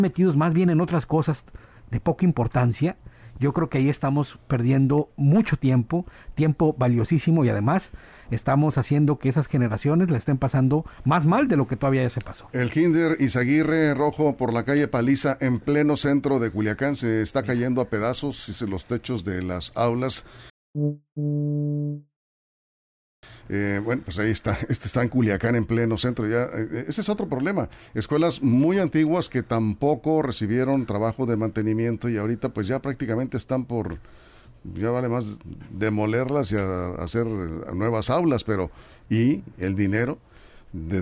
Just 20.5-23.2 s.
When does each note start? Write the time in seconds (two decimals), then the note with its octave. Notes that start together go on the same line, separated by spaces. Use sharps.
20.76 D3
21.17 D3